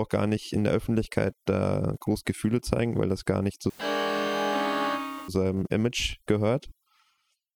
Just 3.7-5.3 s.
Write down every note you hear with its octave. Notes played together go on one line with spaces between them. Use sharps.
G#3 D4 E4 F#4 A#4 G#5 G6
C#4 D#4